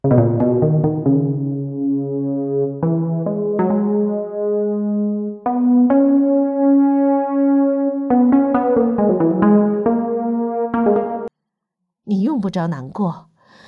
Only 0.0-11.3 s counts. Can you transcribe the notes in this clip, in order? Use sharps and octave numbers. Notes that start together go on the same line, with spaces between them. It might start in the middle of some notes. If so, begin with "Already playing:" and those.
C#3
B2
A#2
B2
D#3
D#3
C#3
E3
G#3
F#3
G#3
B3
C#4
B3
C#4
B3
A#3
G#3
F#3
E3
F#3
G#3
A#3
A#3
G#3
A#3